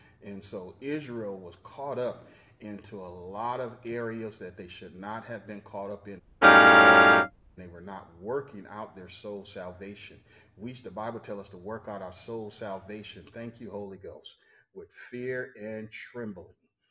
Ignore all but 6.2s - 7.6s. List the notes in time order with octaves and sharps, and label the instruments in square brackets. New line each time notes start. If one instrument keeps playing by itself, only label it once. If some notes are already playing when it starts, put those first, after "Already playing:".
[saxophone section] F#2 A2 G3 C#4 D#4 F5